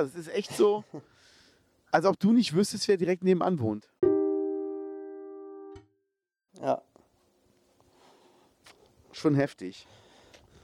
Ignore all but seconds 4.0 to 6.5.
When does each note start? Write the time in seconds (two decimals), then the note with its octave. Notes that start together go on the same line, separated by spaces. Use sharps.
4.03 D#4 G4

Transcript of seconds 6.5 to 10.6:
Ja. Schon heftig.